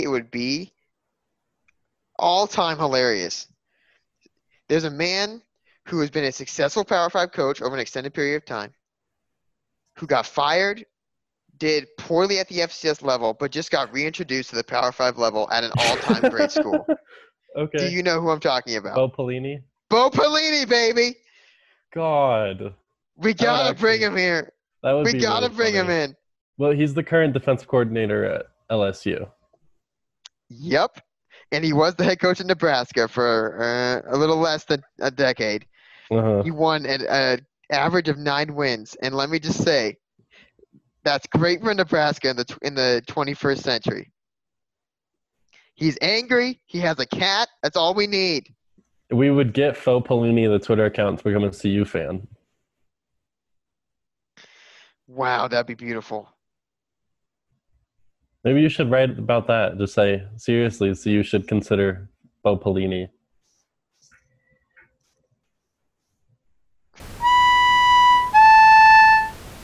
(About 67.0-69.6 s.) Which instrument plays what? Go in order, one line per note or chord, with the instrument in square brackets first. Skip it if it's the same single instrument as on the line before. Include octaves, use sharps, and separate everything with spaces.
[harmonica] B5
A5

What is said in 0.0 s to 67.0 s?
it would be, all-time hilarious. There's a man who has been a successful Power Five coach over an extended period of time, who got fired, did poorly at the FCS level, but just got reintroduced to the Power Five level at an all-time great school. Okay. Do you know who I'm talking about? Bo Pelini? Bo Pelini, baby. God. We gotta bring him here. That would We be gotta really bring him in. Well, he's the current defensive coordinator at LSU. Yep. And he was the head coach in Nebraska for uh, a little less than a decade. Uh-huh. He won an uh, average of nine wins, and let me just say, that's great for Nebraska in the in the 21st century. He's angry. He has a cat. That's all we need. We would get Faux Pelini, the Twitter account, to become a CU fan. Wow, that'd be beautiful. Maybe you should write about that. Just say, seriously, CU should consider Bo Pelini.